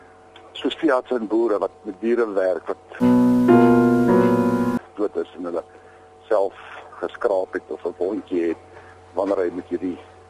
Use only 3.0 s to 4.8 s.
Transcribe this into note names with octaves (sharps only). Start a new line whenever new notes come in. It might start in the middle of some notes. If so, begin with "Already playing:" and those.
Already playing: B2 F#3 B3
B2 A#3 F4
A#2 F#3 B3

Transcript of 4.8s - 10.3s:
dood is en hulle self geskraap het of 'n wondjie het wanneer hy met hierdie